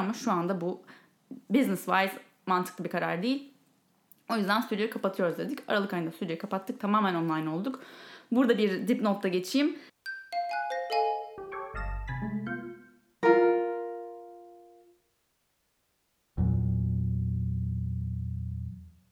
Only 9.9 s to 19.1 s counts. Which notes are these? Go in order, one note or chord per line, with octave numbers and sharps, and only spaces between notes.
G6
F5
F5 G#5 F#6
C5 F5 A#6
A4 D#5 F5 G#5
G4
A4 C#5 G5 C#6 D6
G1 D#5 F5 A5 A#6 E7
C3 G#5 B5 A6 B6
G#3 A3
B3 F4 G6 C#7
F4 A#4
E2 A#2 F#3